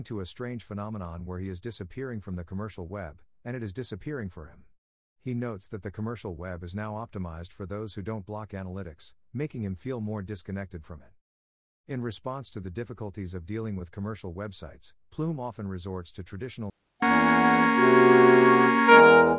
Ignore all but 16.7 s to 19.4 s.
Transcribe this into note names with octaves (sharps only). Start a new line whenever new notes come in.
E2 A#3 C#4 F#5
C3 F#4
E2 G#3 A#4